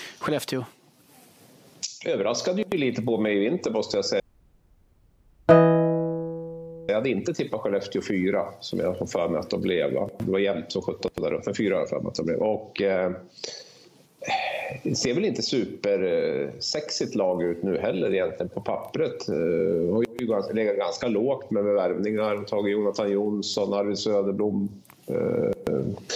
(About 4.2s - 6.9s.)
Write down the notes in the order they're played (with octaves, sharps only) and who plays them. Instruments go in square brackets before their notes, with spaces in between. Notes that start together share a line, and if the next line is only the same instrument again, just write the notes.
[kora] E3 D#5